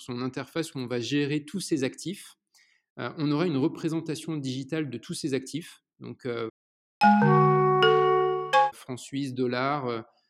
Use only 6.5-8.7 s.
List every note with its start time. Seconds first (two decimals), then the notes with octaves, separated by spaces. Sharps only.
7.01 G#3 G#5
7.22 D3 F#4
7.83 A4
8.53 C5 G#5 C#6